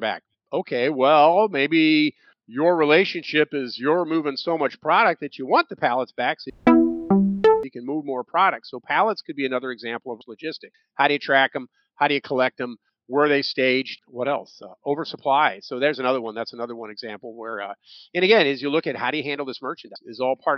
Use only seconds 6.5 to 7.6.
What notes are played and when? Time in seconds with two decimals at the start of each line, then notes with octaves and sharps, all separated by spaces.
6.67 B3 E4
7.10 G3
7.44 A4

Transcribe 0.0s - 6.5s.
back. Okay, well, maybe your relationship is you're moving so much product that you want the pallets back so